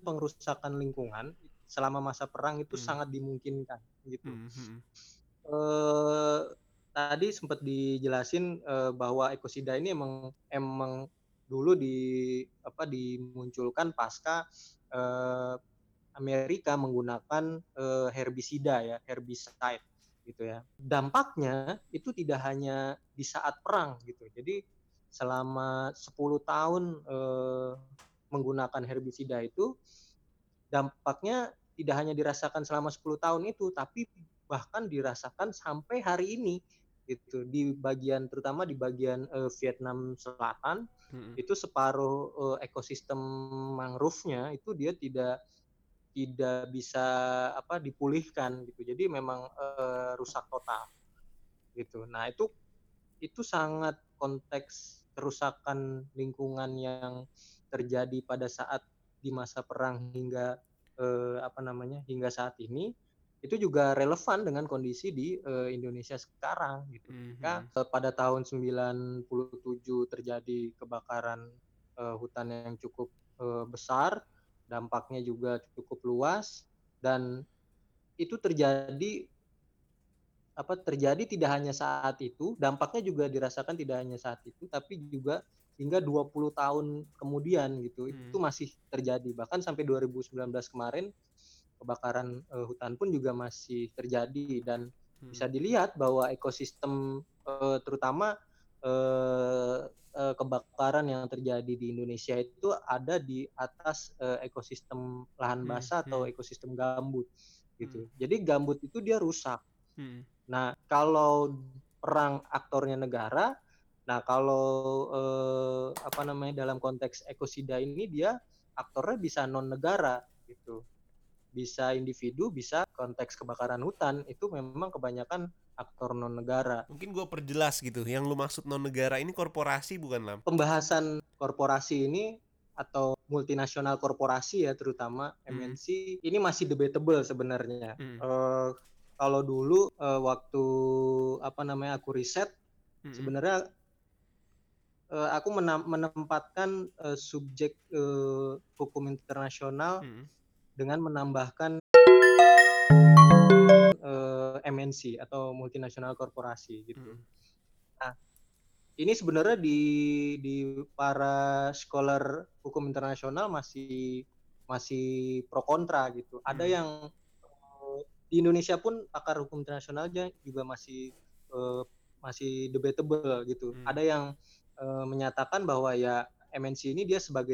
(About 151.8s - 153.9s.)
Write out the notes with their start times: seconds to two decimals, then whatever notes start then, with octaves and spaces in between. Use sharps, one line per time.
151.94 B4
152.07 F#4
152.22 A6
152.39 F5
152.58 A#6
152.90 D#3
153.17 C#6
153.30 F#3
153.50 G4
153.69 D5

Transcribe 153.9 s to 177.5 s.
eh, MNC atau multinasional korporasi gitu. Mm-mm. Ini sebenarnya di di para scholar hukum internasional masih masih pro kontra gitu. Ada Hmm. yang eh, di Indonesia pun pakar hukum internasionalnya juga masih eh, masih debatable gitu. Hmm. Ada yang eh, menyatakan bahwa ya MNC ini dia sebagai